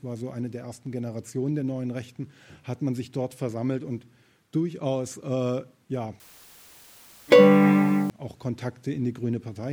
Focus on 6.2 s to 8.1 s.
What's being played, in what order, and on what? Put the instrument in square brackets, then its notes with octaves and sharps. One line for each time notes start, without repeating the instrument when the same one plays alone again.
[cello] D3 G3 [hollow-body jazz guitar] B4 C#5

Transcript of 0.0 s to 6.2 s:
war so eine der ersten Generationen der neuen Rechten, hat man sich dort versammelt und durchaus äh, ja